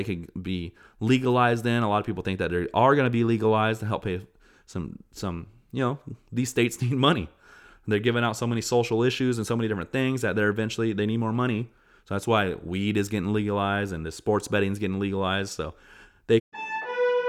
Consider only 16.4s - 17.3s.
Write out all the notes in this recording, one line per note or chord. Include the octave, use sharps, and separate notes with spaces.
A5
B4